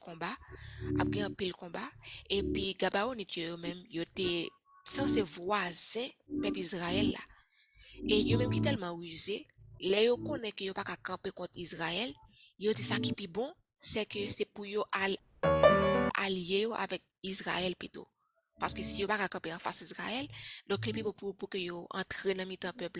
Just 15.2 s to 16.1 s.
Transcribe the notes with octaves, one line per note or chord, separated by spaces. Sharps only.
D#2 C#5
D5
G3
C#5
B3